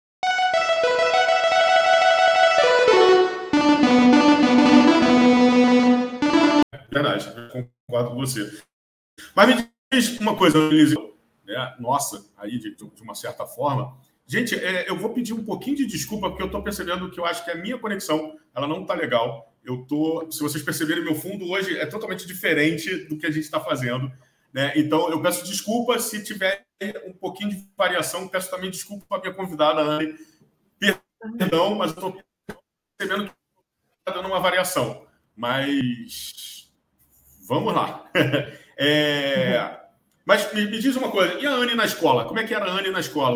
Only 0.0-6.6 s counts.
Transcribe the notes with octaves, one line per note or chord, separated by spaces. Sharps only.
F#5
E5
B4
E5
F#5
E5
E5
F#5
E5
F#5
E5
F#5
E5
F#5
E5
F#5
E5
F#5
E5
D5
B4
A4
F#4
D4
B3
D4
B3
D4
B3
D4
E4
B3
D4
E4
D4